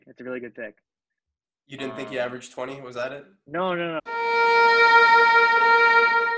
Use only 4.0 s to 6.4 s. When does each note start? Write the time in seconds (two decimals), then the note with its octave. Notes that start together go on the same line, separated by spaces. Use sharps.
4.11 A#4
5.60 A#4